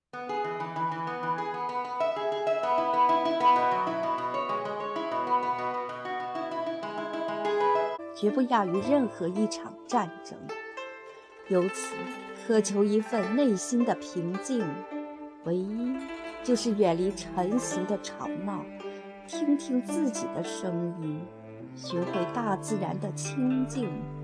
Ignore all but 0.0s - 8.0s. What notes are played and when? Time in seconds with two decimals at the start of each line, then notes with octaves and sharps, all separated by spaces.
0.13 B3
0.29 G#4
0.44 E3
0.60 E3
0.76 E3
0.91 E3
1.07 B3
1.23 E3
1.38 G#4
1.54 B3
1.69 B3
1.85 B3
2.00 E5
2.16 G#4
2.32 G#4
2.47 E5
2.63 B3
2.78 E4
2.93 B3
3.09 E4
3.25 E4
3.40 B3
3.56 B2
3.71 F#3
3.87 E4
4.03 B2
4.18 B2
4.34 C#5
4.49 G#3
4.65 G#3
4.80 C#5
4.96 E4
5.11 B2
5.27 B3
5.43 B3
5.58 B2
5.74 B2
5.89 B2
6.05 F#4
6.20 B2
6.35 E4
6.51 E4
6.66 E4
6.83 G#3
6.98 E4
7.13 E4
7.28 G#3
7.45 G#4
7.60 B4
7.75 E5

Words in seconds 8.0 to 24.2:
绝不亚于任何一场战争。由此，渴求一份内心的平静，唯一就是远离尘俗的吵闹，听听自己的声音，学会大自然的清静。